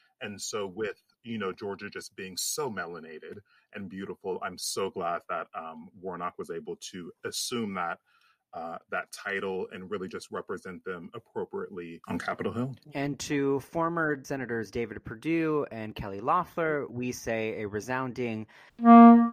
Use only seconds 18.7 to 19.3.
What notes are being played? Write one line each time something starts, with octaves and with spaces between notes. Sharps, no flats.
A#3